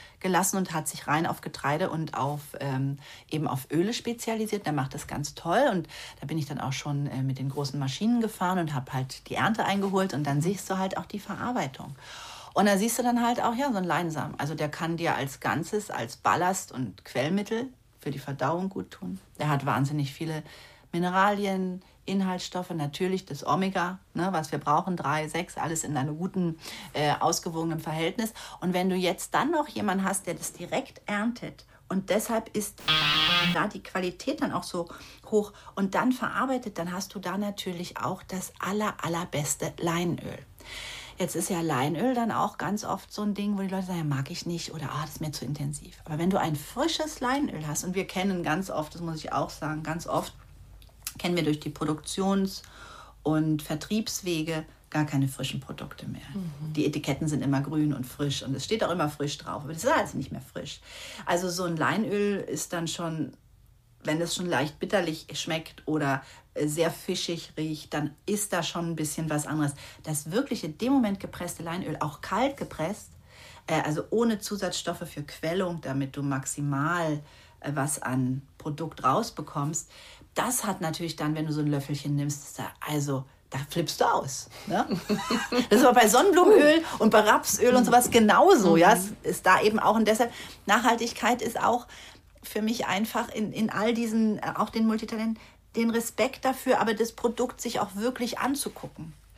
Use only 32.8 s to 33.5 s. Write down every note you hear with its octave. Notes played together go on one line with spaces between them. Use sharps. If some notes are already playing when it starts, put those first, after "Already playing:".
D#3
D3
D#3
F3